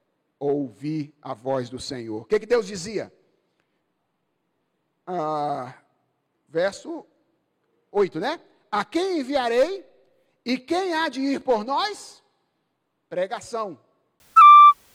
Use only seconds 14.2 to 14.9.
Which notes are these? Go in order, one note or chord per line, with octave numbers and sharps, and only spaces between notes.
E6
D6